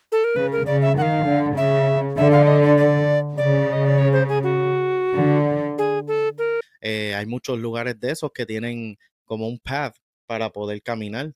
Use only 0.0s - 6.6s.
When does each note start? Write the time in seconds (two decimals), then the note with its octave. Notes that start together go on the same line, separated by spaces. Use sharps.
0.12 A4
0.24 A#4
0.36 C#3 B4
0.52 A#4
0.67 C#3 D5
0.82 E5
0.97 D#3 F5 F#5
1.26 D3
1.57 C#3 E5
2.17 D3 E5
2.32 F5
2.43 D5
2.47 D#5
2.63 D5
2.77 D5
3.37 C#3 D5
3.73 D#5
3.85 D5
3.98 C#5
4.13 C5
4.28 G#4
4.43 F#4
5.18 D3
5.78 G#4
6.08 A4
6.38 A#4